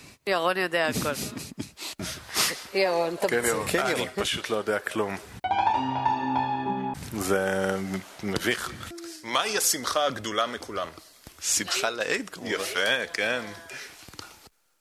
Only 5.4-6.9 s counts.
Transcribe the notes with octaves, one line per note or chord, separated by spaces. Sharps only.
F#5
G5
G#5
A5
C3 A#5
G#5
A5
C3
G#5
G3